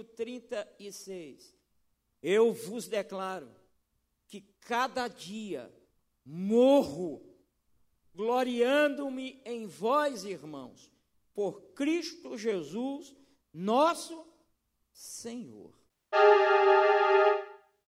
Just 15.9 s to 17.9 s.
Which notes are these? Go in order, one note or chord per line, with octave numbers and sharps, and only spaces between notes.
G4 G#4 D#5 G#5 A5 F6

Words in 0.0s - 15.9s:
36. Eu vos declaro que cada dia morro gloriando-me em vós, irmãos, por Cristo Jesus, nosso Senhor.